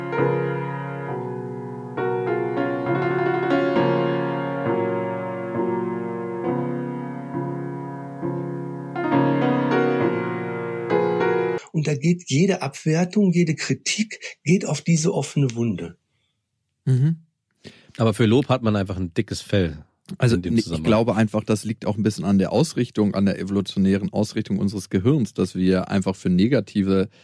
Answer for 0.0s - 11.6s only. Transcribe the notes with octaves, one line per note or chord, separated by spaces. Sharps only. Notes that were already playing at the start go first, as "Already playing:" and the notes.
Already playing: C#3 F3 F4
A#4
C#3 F3 G#4 B4
B2 F#3
B2 F#3 F#4 A#4
F4 G#4
C#4 F4
C#3 F3 F4 F#4
F4
F#4
F4
F#4
F4
F#4
C#4 F4
C#3 F3 A#3 C#4
A#2 F#3
A#2 F#3
C#3 F3 B3
C#3 F3
C#3 F3
F4
D#4
C#3 F3 A#3 C#4
B3 D#4
F#4 A#4
A#2 F3
A#2 F3 G#4 B4
F#4 A#4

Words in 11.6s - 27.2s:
Und da geht jede Abwertung, jede Kritik geht auf diese offene Wunde. Mhm. Aber für Lob hat man einfach ein dickes Fell. Also ich glaube einfach, das liegt auch ein bisschen an der Ausrichtung, an der evolutionären Ausrichtung unseres Gehirns, dass wir einfach für negative